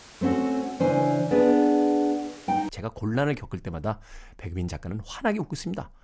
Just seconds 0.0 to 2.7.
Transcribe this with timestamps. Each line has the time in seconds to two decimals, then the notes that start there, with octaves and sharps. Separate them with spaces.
0.21 A3 C4 C#4 F#4
0.79 C#3 E3 D4 C5 G#5
1.31 B3 D4 G#4
2.48 D#4 G5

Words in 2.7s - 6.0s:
제가 곤란을 겪을 때마다 백유빈 작가는 환하게 웃고 있습니다.